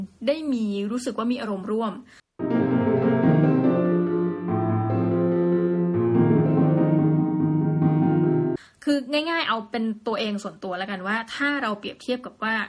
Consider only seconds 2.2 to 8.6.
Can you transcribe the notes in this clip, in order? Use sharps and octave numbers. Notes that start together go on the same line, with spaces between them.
C3 D#4
A#3
C3 C4
A#3
C3
A3
C4
C3 A#3
D#3 A#3
C3 C4
F3 D4
F3
F3
F3
A2
A2
F3 C4
F3
F3
F3
F3
A#2
D#3 A#3
A3
D#3
C4
D#3 D4
D#3 D#4
D#3
D#3
D#3
D#3
D#3
D#3 F4
C3